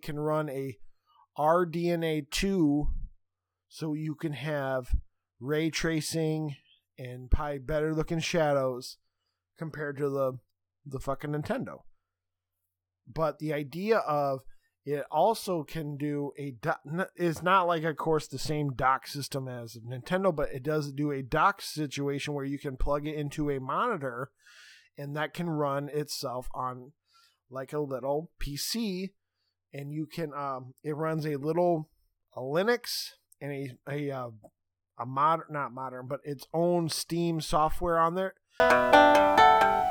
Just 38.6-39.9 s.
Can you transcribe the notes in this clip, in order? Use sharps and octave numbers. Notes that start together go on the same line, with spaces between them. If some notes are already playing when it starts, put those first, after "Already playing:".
Already playing: B3 E5
B2
D4 G5
G3
A4 F#5
G3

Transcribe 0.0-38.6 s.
can run a RDNA 2 so you can have ray tracing and probably better looking shadows compared to the the fucking Nintendo. But the idea of it also can do a is not like of course the same dock system as Nintendo, but it does do a dock situation where you can plug it into a monitor and that can run itself on like a little PC and you can um it runs a little a Linux and a a uh, a modern not modern but its own Steam software on there.